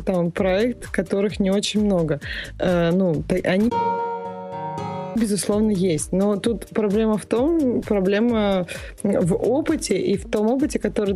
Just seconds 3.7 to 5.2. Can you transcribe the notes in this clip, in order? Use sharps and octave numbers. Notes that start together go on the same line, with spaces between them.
F#3 A#4
F#3
F#3
D#3
F#3 G#4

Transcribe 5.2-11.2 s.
безусловно, есть. Но тут проблема в том, проблема в опыте и в том опыте, который